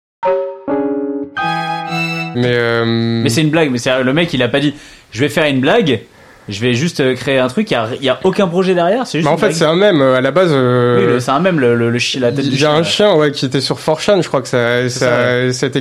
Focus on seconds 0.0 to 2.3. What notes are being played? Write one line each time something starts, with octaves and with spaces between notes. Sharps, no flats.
G4 C#5 A#5
C#4 D4 G#4
E3 G5 G#5 D#6 G6
E3 F#5 E6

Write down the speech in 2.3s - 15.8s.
Mais, euh, Mais c'est une blague. Mais c'est le mec il a pas dit, je vais faire une blague. Je vais juste euh, créer un truc. Il y a, il y a aucun projet derrière. C'est juste. mais en une fait, c'est un même. À la base, euh, Oui, le- c'est un même le, le, le chi- la tête du Il y a chien, un là. chien ouais, qui était sur 4chan, je crois que ça, ça, ça, ça a été